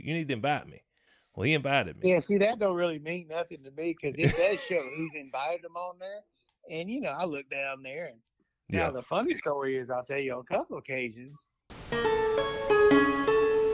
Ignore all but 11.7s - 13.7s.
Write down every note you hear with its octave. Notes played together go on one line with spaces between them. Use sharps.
A#3
A4
C#5
G#4
C#4
A4